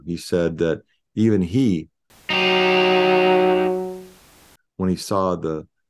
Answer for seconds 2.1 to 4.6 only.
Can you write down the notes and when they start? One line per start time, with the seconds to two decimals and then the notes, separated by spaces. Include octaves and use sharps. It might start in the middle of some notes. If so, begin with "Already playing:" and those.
2.30 F#3 D#4 G4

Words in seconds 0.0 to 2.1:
He said that even he,